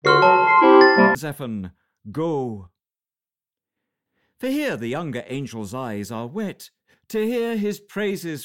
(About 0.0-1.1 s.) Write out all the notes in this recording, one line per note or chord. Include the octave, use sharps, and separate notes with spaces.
C#2 D3 F#4 C6 F6 C7
F#3 A5
C6
C4 E4 G4
A6
C3 G3 A#3